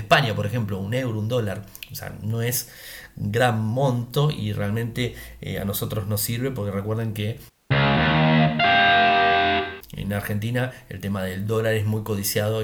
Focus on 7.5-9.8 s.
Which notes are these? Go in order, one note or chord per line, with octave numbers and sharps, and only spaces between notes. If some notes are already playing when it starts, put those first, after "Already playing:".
C#2
D#2
G4 F5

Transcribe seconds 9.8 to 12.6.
en Argentina el tema del dólar es muy codiciado